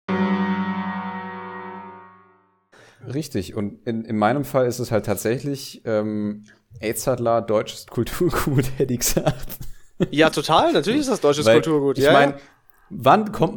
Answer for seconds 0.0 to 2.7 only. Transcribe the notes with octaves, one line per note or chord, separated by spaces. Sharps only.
G2 F#3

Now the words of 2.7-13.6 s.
Richtig. Und in, in meinem Fall ist es halt tatsächlich ähm, Eidzadler deutsches Kulturgut, hätte ich gesagt. Ja, total. Natürlich ist das deutsches Weil, Kulturgut. Ich ja, meine, wann kommt